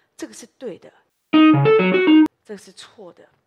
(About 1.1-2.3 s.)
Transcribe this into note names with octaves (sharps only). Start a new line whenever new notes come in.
D#4
C#3
A4
F#3
F#4
D#4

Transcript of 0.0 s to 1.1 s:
这个是对的，